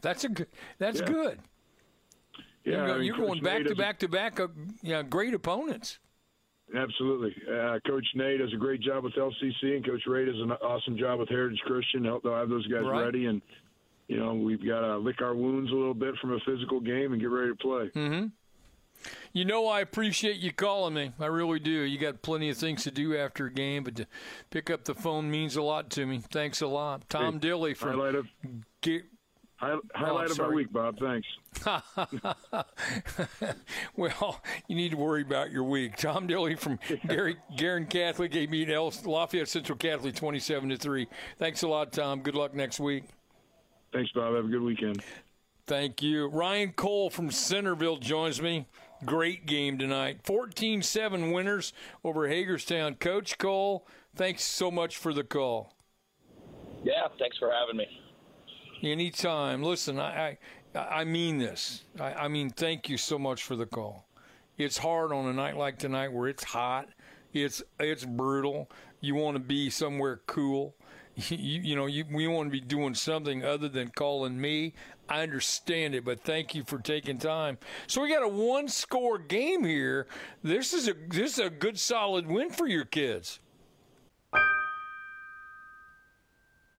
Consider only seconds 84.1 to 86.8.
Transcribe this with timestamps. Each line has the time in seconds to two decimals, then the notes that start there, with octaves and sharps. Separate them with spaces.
84.33 D#6 G6 D7